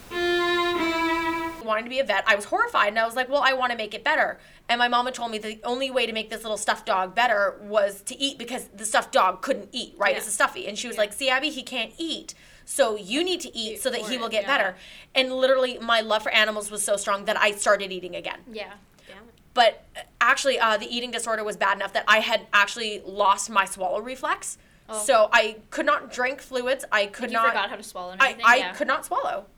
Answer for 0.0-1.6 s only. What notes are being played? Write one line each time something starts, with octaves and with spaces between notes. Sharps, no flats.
F4
E4